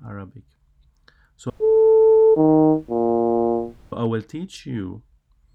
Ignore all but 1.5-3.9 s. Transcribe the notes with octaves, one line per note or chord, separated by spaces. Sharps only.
A4
D#3
A#2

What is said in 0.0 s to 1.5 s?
Arabic. So